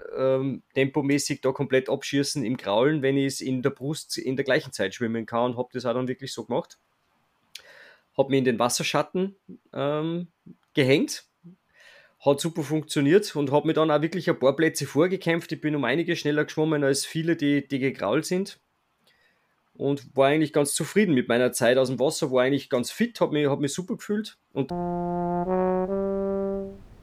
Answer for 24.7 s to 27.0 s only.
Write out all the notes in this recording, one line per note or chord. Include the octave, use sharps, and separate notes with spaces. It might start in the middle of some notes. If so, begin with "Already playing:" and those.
Already playing: F3
F#3
G3